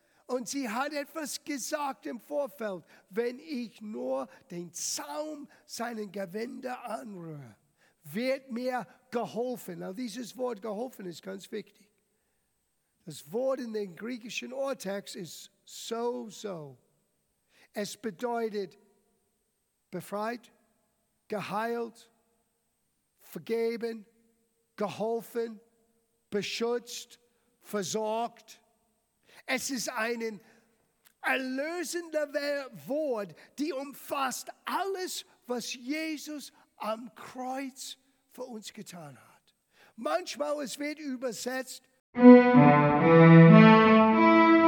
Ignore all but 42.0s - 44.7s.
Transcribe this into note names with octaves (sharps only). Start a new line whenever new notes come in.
B3
D3
E3
A3
E4